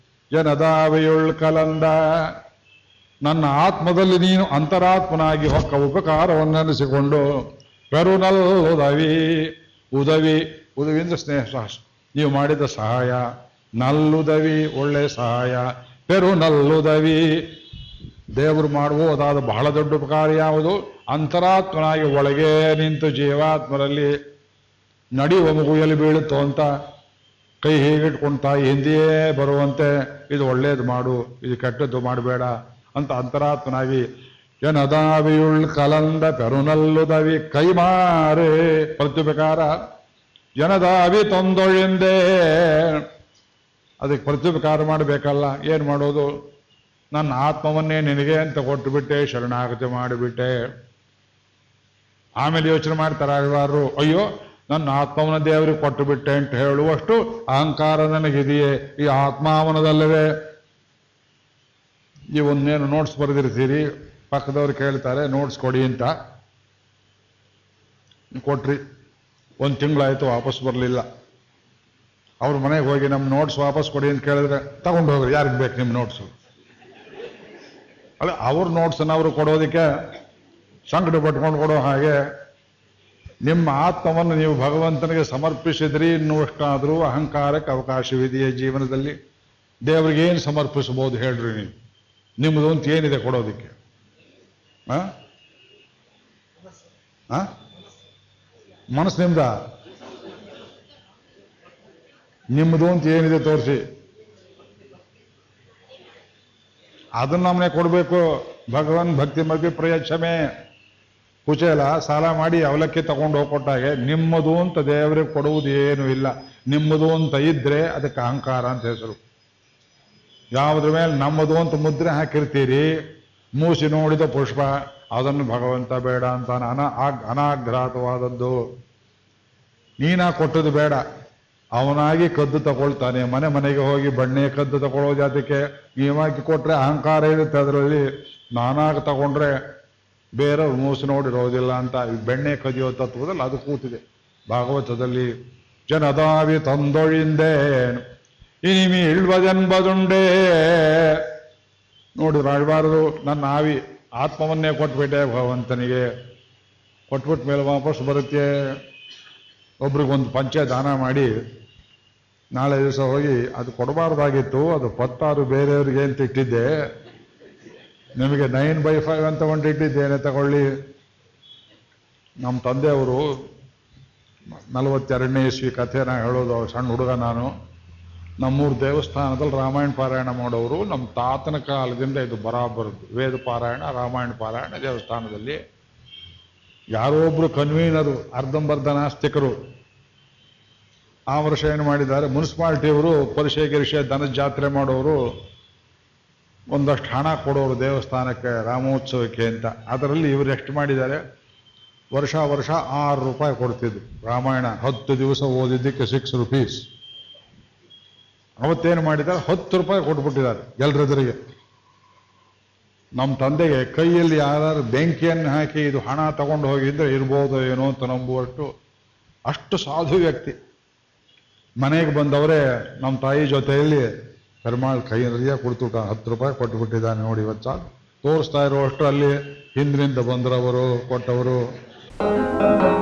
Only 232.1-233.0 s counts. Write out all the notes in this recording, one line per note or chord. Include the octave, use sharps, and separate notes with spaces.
G#3 G#4
C4
E4
G#3 C4
F#3 G#4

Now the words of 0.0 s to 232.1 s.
ಜನದಾವಿಯುಳ್ ಕಲಂದ. ನನ್ನ ಆತ್ಮದಲ್ಲಿ ನೀನು ಅಂತರಾತ್ಮನಾಗಿ ಹೊಕ್ಕ ಉಪಕಾರವನ್ನೆನಿಸಿಕೊಂಡು ಪೆರುನಲ್ ಉದವಿ ಉದವಿ ಉದವಿಂದ ಸ್ನೇಹ ನೀವು ಮಾಡಿದ ಸಹಾಯ, ನಲ್ಲುದವಿ, ಒಳ್ಳೆ ಸಹಾಯ ಪೆರು ನಲ್ಲುದವಿ ದೇವರು ಮಾಡುವುದಾದ ಬಹಳ ದೊಡ್ಡ ಉಪಕಾರ ಯಾವುದು? ಅಂತರಾತ್ಮನಾಗಿ ಒಳಗೆ ನಿಂತು ಜೀವಾತ್ಮರಲ್ಲಿ ನಡೆಯುವ ಮಗುಯಲ್ಲಿ ಬೀಳುತ್ತೋ ಅಂತ ಕೈ ಹೇಗಿಟ್ಕೊಂಡು ತಾಯಿ ಹಿಂದೆಯೇ ಬರುವಂತೆ, ಇದು ಒಳ್ಳೇದು ಮಾಡು, ಇದು ಕೆಟ್ಟದ್ದು ಮಾಡಬೇಡ ಅಂತ ಅಂತರಾತ್ಮನಾಗಿ ಜನದಾವಿಯುಳ್ ಕಲಂದ ಪೆರುನಲ್ಲುದವಿ ಕೈಮಾರೆ ಪ್ರತ್ಯುಪಕಾರ. ಜನದಾವಿ ತೊಂದೊಳಿಂದೇ ಅದಕ್ಕೆ ಪ್ರತ್ಯುಪಕಾರ ಮಾಡಬೇಕಲ್ಲ, ಏನು ಮಾಡೋದು? ನನ್ನ ಆತ್ಮವನ್ನೇ ನಿನಗೆ ಅಂತ ಕೊಟ್ಟುಬಿಟ್ಟೆ, ಶರಣಾಗತಿ ಮಾಡಿಬಿಟ್ಟೆ. ಆಮೇಲೆ ಯೋಚನೆ ಮಾಡ್ತಾರೆ ಆಳ್ವಾರರು ಅಯ್ಯೋ ನನ್ನ ಆತ್ಮವನ ದೇವರಿಗೆ ಕೊಟ್ಟು ಬಿಟ್ಟೆ ಅಂತ ಹೇಳುವಷ್ಟು ಅಹಂಕಾರ ನನಗಿದೆಯೇ. ಈ ಆತ್ಮಾವನದಲ್ಲವೇ ಒಂದೇನು ನೋಟ್ಸ್ ಬರೆದಿರ್ತೀರಿ? ಪಕ್ಕದವ್ರು ಕೇಳ್ತಾರೆ ನೋಟ್ಸ್ ಕೊಡಿ ಅಂತ. ಕೊಟ್ರಿ. ಒಂದು ತಿಂಗಳಾಯಿತು ವಾಪಸ್ ಬರಲಿಲ್ಲ. ಅವ್ರ ಮನೆಗೆ ಹೋಗಿ ನಮ್ಮ ನೋಟ್ಸ್ ವಾಪಸ್ ಕೊಡಿ ಅಂತ ಕೇಳಿದ್ರೆ, ತಗೊಂಡು ಹೋಗ್ರಿ, ಯಾರಿಗೆ ಬೇಕು ನಿಮ್ಮ ನೋಟ್ಸು ಅಲ್ಲ, ಅವ್ರ ನೋಟ್ಸನ್ನ ಅವರು ಕೊಡೋದಕ್ಕೆ ಸಂಕಟ ಪಟ್ಕೊಂಡು ಕೊಡೋ ಹಾಗೆ ನಿಮ್ಮ ಆತ್ಮವನ್ನು ನೀವು ಭಗವಂತನಿಗೆ ಸಮರ್ಪಿಸಿದ್ರಿ, ಇನ್ನುವಷ್ಟಾದರೂ ಅಹಂಕಾರಕ್ಕೆ ಅವಕಾಶವಿದೆಯೇ ಜೀವನದಲ್ಲಿ? ದೇವರಿಗೆ ಏನು ಸಮರ್ಪಿಸಬಹುದು ಹೇಳ್ರಿ ನೀವು? ನಿಮ್ಮದು ಅಂತ ಏನಿದೆ ಕೊಡೋದಕ್ಕೆ? ಮನಸ್ಸು ನಿಮ್ದ? ನಿಮ್ಮದು ಅಂತ ಏನಿದೆ ತೋರಿಸಿ. ಅದನ್ನ ನಮ್ಮನೆ ಕೊಡಬೇಕು. ಭಗವನ್ ಭಕ್ತಿ ಮಗ್ಗಿ ಪ್ರಯಚ್ಛಮೆ ಕುಚೇಲ, ಸಾಲ ಮಾಡಿ ಅವಲಕ್ಕಿ ತಗೊಂಡು ಹೋಗ್ಕೊಟ್ಟಾಗೆ ನಿಮ್ಮದು ಅಂತ ದೇವರಿಗೆ ಕೊಡುವುದು ಏನೂ ಇಲ್ಲ. ನಿಮ್ಮದು ಅಂತ ಇದ್ರೆ ಅದಕ್ಕೆ ಅಹಂಕಾರ ಅಂತ ಹೆಸರು. ಯಾವುದ್ರ ಮೇಲೆ ನಮ್ಮದು ಅಂತ ಮುದ್ರೆ ಹಾಕಿರ್ತೀರಿ, ಮೂಸಿ ನೋಡಿದ ಪುಷ್ಪ, ಅದನ್ನು ಭಗವಂತ ಬೇಡ ಅಂತ ಅನ ಅನಾಘ್ರಾತವಾದದ್ದು. ನೀನಾ ಕೊಟ್ಟದ್ದು ಬೇಡ. ಅವನಾಗಿ ಕದ್ದು ತಗೊಳ್ತಾನೆ. ಮನೆ ಮನೆಗೆ ಹೋಗಿ ಬಣ್ಣೆ ಕದ್ದು ತಗೊಳ್ಳೋದು ಅದಕ್ಕೆ ನೀವಾಗಿ ಕೊಟ್ರೆ ಅಹಂಕಾರ ಇರುತ್ತೆ ಅದರಲ್ಲಿ. ನಾನಾಗಿ ತಗೊಂಡ್ರೆ ಬೇರೆಯವ್ರು ಮೋಸ ನೋಡಿರೋದಿಲ್ಲ ಅಂತ ಬೆಣ್ಣೆ ಕದಿಯೋ ತತ್ವದಲ್ಲಿ ಅದು ಕೂತಿದೆ. ಭಾಗವತದಲ್ಲಿ, ಜನದಾವಿ ತಂದೊಳಿಂದೆ, ಇನಿಮಿ ಇಳ್ವದೆಂಬದುಂಡೇ. ನೋಡಿ ರಾಡಬಾರದು ನನ್ನ ಆವಿ ಆತ್ಮವನ್ನೇ ಕೊಟ್ಬಿಟ್ಟೆ ಭಗವಂತನಿಗೆ. ಕೊಟ್ಬಿಟ್ಟ ಮೇಲೆ ವಾಪಸ್ ಬರುತ್ತೆ. ಒಬ್ರಿಗೊಂದು ಪಂಚೆ ದಾನ ಮಾಡಿ, ನಾಳೆ ದಿವಸ ಹೋಗಿ ಅದು ಕೊಡಬಾರ್ದಾಗಿತ್ತು, ಅದು ಪತ್ತಾರು ಬೇರೆಯವ್ರಿಗೆ ಅಂತ ಇಟ್ಟಿದ್ದೆ. ನಿಮಗೆ ನೈನ್ ಬೈ ಫೈವ್ ಅಂತ ಒಂದು ಇಟ್ಟಿದ್ದೇನೆ, ತಗೊಳ್ಳಿ. ನಮ್ಮ ತಂದೆಯವರು ನಲವತ್ತೆರಡನೇ ಇಸ್ವಿ ಕಥೆನ ಹೇಳೋದು ಸಣ್ಣ ಹುಡುಗ ನಾನು. ನಮ್ಮೂರು ದೇವಸ್ಥಾನದಲ್ಲಿ ರಾಮಾಯಣ ಪಾರಾಯಣ ಮಾಡೋರು ನಮ್ಮ ತಾತನ ಕಾಲದಿಂದ ಇದು ಬರಾಬರ್ ವೇದ ಪಾರಾಯಣ, ರಾಮಾಯಣ ಪಾರಾಯಣ ದೇವಸ್ಥಾನದಲ್ಲಿ. ಯಾರೋ ಒಬ್ರು ಕನ್ವೀನರು ಅರ್ಧಂಬರ್ಧ ನಾಸ್ತಿಕರು ಆ ವರ್ಷ ಏನು ಮಾಡಿದ್ದಾರೆ, ಮುನ್ಸಿಪಾಲ್ಟಿಯವರು ಪರಿಷೆ ಗಿರಿಷೆ ದನದ ಜಾತ್ರೆ ಮಾಡೋರು. ಒಂದಷ್ಟು ಹಣ ಕೊಡೋರು ದೇವಸ್ಥಾನಕ್ಕೆ ರಾಮೋತ್ಸವಕ್ಕೆ ಅಂತ. ಅದರಲ್ಲಿ ಇವರು ಎಷ್ಟು ಮಾಡಿದ್ದಾರೆ? ವರ್ಷ ವರ್ಷ ಆರು ರೂಪಾಯಿ ಕೊಡ್ತಿದ್ರು. ರಾಮಾಯಣ ಹತ್ತು ದಿವಸ ಓದಿದ್ದಕ್ಕೆ ಸಿಕ್ಸ್ ರುಪೀಸ್ ಅವತ್ತೇನು ಮಾಡಿದ್ದಾರೆ? ಹತ್ತು ರೂಪಾಯಿ ಕೊಟ್ಬಿಟ್ಟಿದ್ದಾರೆ ಎಲ್ರೆದುರಿಗೆ. ನಮ್ಮ ತಂದೆಗೆ ಕೈಯಲ್ಲಿ ಯಾರು ಬೆಂಕಿಯನ್ನು ಹಾಕಿ ಇದು ಹಣ ತಗೊಂಡು ಹೋಗಿದ್ರೆ ಇರ್ಬೋದು ಏನೋ ಅಂತ ನಂಬುವಷ್ಟು ಅಷ್ಟು ಸಾಧು ವ್ಯಕ್ತಿ. ಮನೆಗೆ ಬಂದವರೇ ನಮ್ಮ ತಾಯಿ ಜೊತೆಯಲ್ಲಿ ಪೆರುಮಾಳ್ ಕೈ ನದಿಯ ಕೊಡ್ತುಟ ಹತ್ತು ರೂಪಾಯಿ ಕೊಟ್ಟು ಬಿಟ್ಟಿದ್ದಾನೆ ನೋಡಿ ಇವತ್ತು. ತೋರಿಸ್ತಾ ಇರುವಷ್ಟು ಅಲ್ಲಿ ಹಿಂದಿನಿಂದ ಬಂದ್ರವರು, ಕೊಟ್ಟವರು.